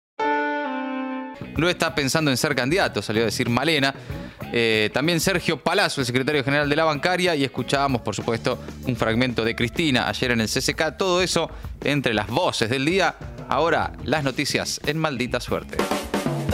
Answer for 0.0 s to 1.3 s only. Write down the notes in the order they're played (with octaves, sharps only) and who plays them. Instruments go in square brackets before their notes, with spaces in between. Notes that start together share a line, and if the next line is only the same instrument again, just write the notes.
[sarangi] D4 [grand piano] A4
[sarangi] C4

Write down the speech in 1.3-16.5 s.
No está pensando en ser candidato, salió a decir Malena. Eh, también Sergio Palazzo, el secretario general de la bancaria, y escuchábamos, por supuesto, un fragmento de Cristina ayer en el CCK. Todo eso entre las voces del día Ahora, las noticias en maldita suerte.